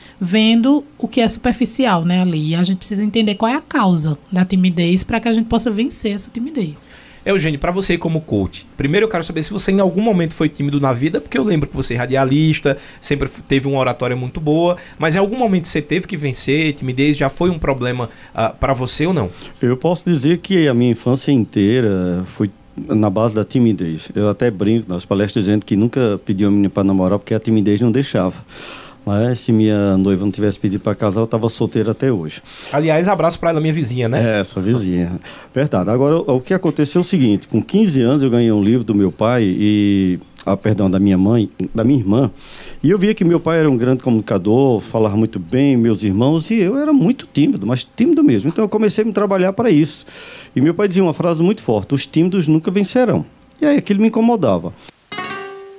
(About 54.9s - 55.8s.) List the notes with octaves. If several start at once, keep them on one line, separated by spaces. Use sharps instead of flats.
G#4
F#4
C#5
G4